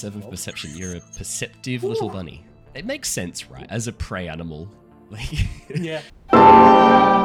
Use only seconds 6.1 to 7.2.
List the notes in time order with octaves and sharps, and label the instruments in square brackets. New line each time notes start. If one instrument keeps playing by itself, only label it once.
[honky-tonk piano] F#1 [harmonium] G3 G4 [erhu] G5 [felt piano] A5 C6 E6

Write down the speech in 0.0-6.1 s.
seven perception. You're a perceptive little bunny. It makes sense, right? As a prey animal. Like, yeah,